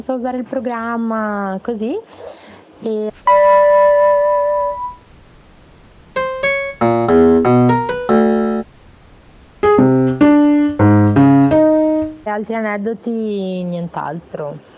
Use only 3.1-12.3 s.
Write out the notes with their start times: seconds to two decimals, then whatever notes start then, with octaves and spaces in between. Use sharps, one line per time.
3.27 D5 B5
6.16 C5
6.43 C#5
6.81 A#2
7.09 E2
7.45 B2
7.69 A#4
7.89 B4
8.09 D2
9.63 G#4
9.78 C3
10.21 D4
10.79 G#2
11.16 C#3
11.51 D#4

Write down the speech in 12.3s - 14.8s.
altri aneddoti nient'altro.